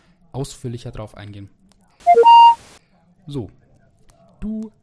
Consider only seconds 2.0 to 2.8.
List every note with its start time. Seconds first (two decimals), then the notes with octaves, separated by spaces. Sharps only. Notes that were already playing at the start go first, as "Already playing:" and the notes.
2.07 F5
2.16 A#4
2.24 A#5